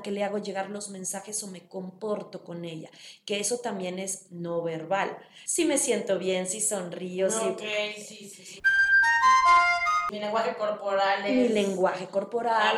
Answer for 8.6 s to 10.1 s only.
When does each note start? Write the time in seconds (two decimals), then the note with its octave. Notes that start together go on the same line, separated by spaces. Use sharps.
8.65 G6
9.03 A#5
9.21 C6
9.45 F5
9.85 D#6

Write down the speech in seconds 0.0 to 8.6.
que le hago llegar los mensajes o me comporto con ella, que eso también es no verbal. Si me siento bien, si sonrío, si... Ok, sí, sí, sí,